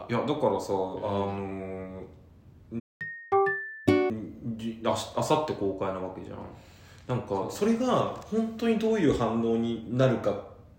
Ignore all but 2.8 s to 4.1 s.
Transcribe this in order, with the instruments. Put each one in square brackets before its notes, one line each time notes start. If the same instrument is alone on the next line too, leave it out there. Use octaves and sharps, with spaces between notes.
[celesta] A#6
G4 G5 D6
A6
[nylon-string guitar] D4 F#4